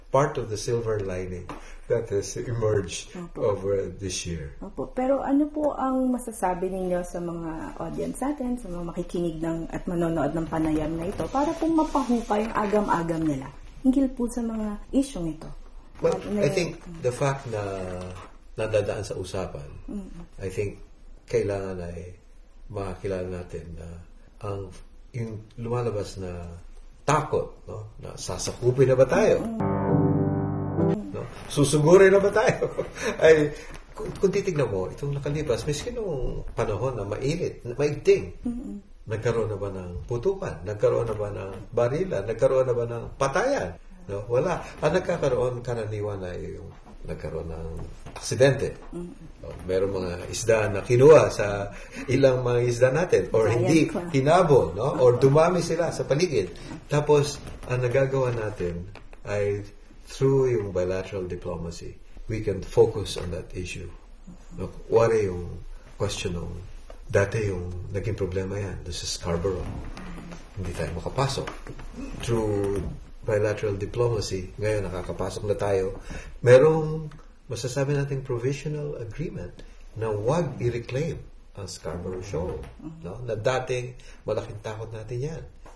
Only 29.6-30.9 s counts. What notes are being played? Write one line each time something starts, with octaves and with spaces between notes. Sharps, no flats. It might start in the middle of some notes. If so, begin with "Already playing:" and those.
Already playing: A1 G2 D3
A1 G2 D3
E3 G3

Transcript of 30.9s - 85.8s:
No? Susugurin na ba tayo? ay kung, kung titignan mo, itong nakalipas, miski nung panahon na mainit, na maigting, nagkaroon na ba ng putukan? Nagkaroon na ba ng barila? Nagkaroon na ba ng patayan? No? Wala. Ang nagkakaroon karaniwan ay yung nagkaroon ng aksidente. O, meron mga isda na kinuha sa ilang mga isda natin or Giant hindi crab. hinabol, no? Or dumami sila sa paligid. Tapos, ang nagagawa natin ay through yung bilateral diplomacy, we can focus on that issue. No? Wala yung question ng dati yung naging problema yan, this is Scarborough. Hindi tayo makapasok. Through bilateral diplomacy, ngayon nakakapasok na tayo, merong masasabi nating provisional agreement na wag i-reclaim ang Scarborough Shoal. No? Na dating malaking takot natin yan.